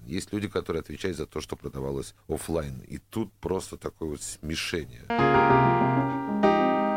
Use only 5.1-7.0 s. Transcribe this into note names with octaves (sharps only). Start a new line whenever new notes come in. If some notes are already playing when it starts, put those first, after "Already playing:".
Already playing: A#3
C#3 F4 G#4
C#2 G4 A#4
C3 G4 A#4
F3
C3
C#4
C#4
G#3
F3 D#4 G4
C4
G#3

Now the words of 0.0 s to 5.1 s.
Есть люди, которые отвечают за то, что продавалось офлайн. И тут просто такое вот смешение.